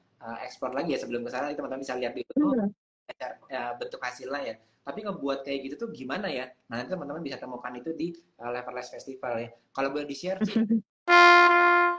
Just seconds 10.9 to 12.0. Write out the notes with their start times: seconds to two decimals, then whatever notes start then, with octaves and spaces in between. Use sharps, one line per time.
11.09 F4
11.49 F4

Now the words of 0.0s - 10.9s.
uh, ekspor lagi ya sebelum ke sana teman-teman bisa lihat di YouTube hmm. ya, bentuk hasilnya ya. Tapi ngebuat kayak gitu tuh gimana ya? Nah nanti teman-teman bisa temukan itu di uh, Leverless Festival ya. Kalau boleh di-share